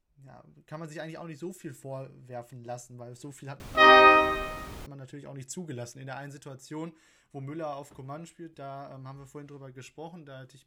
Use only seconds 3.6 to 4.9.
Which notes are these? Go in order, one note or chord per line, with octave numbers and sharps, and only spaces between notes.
C4 D#4 G4 D#5